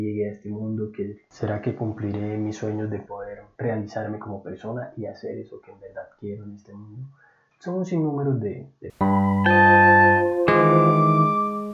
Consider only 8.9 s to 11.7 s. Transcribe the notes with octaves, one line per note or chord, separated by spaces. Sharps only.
G2 B5
F4 C5 D#5 G5 A5
D#3 E3 G#3 D6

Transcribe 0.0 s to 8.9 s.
llegué a este mundo, que será que cumpliré mis sueños de poder realizarme como persona y hacer eso que en verdad quiero en este mundo. Son un sinnúmero de, de